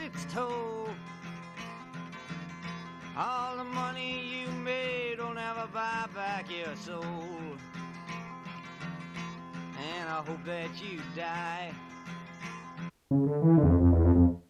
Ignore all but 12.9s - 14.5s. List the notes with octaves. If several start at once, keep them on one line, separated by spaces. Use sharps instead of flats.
C#3
D3
E3
D3
E2
F2
F2
E2
F2
F2